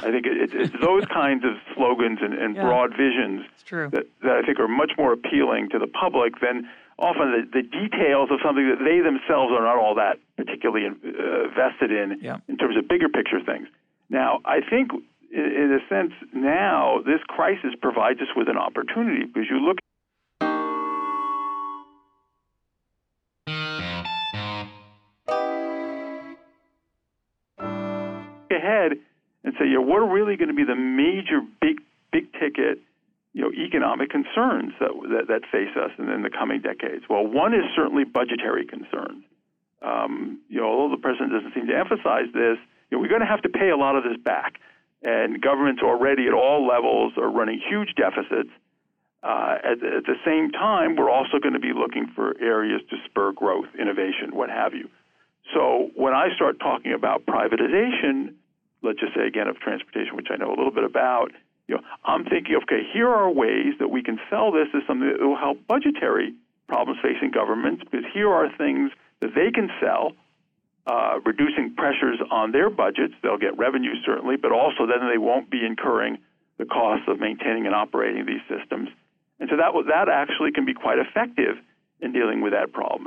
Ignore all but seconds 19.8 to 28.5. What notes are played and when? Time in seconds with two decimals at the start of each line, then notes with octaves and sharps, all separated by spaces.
20.41 A#3 D4 D#4 G4 B5 C#6
23.47 D#3
23.79 F2
24.05 A5
24.34 G#2
25.28 B3 C#4 E4 G4 D#5
27.60 A2 G3 D4 E4 D5 E6